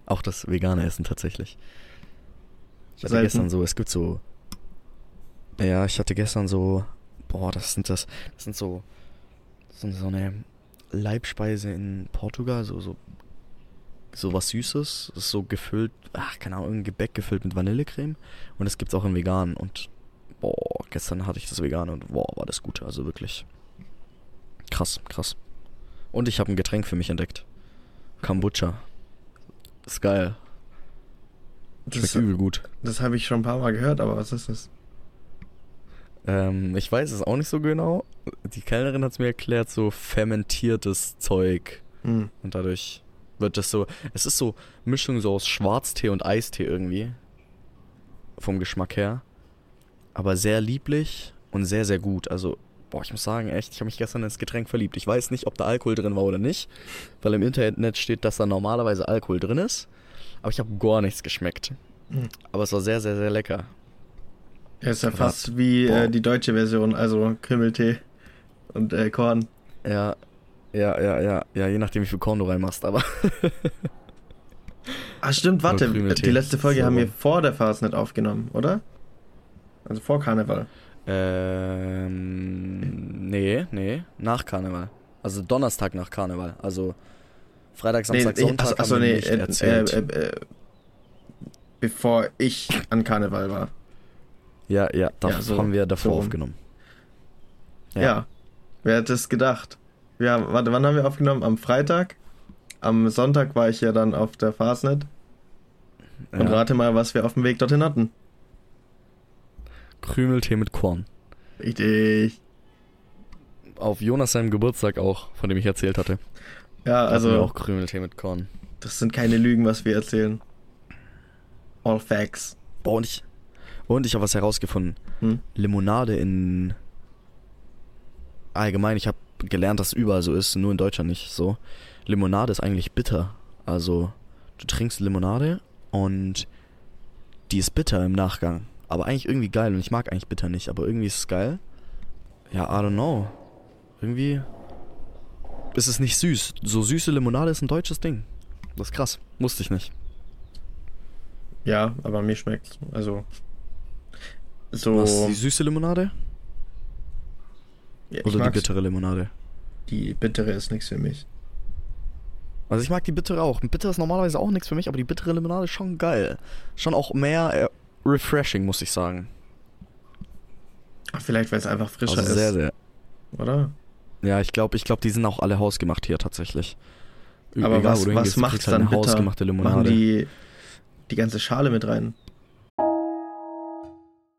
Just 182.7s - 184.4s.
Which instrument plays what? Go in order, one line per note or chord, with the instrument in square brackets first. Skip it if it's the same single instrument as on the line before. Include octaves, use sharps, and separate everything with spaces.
[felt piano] E4 D#5 F5 G#5 A#5